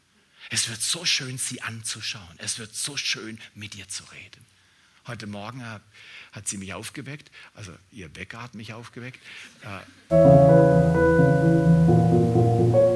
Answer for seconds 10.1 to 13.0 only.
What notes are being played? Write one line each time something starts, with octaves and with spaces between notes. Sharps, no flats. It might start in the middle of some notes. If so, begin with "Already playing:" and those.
Already playing: E2 C#5 E5
C#3
E3 B4
E2
E2 B4
C#3
E3
E2
A#2
A#2
A#2
A#2
C#5